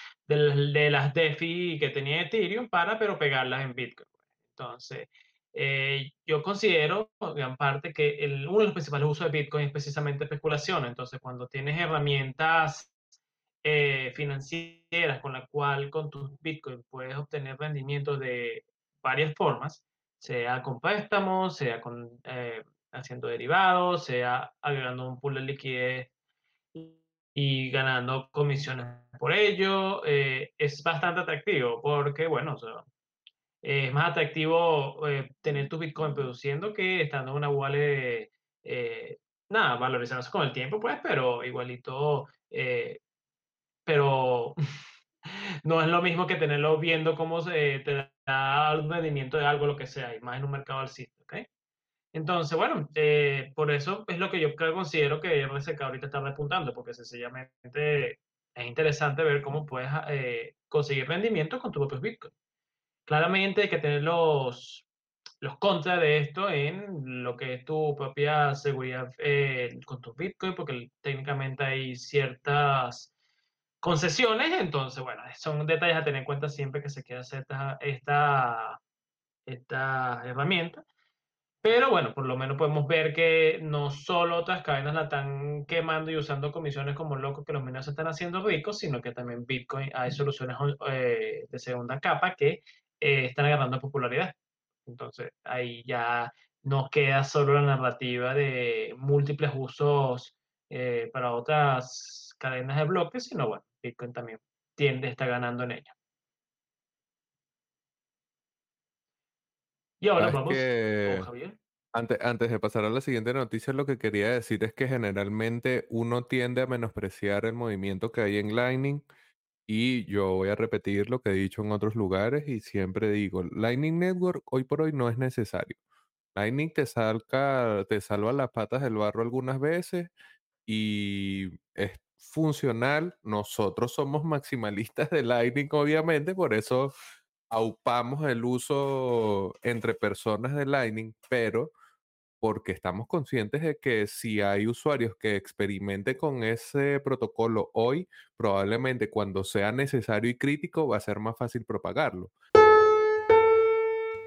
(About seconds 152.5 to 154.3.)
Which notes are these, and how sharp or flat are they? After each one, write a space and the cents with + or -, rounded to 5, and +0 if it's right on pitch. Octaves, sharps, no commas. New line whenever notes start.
A4 -40
A4 +20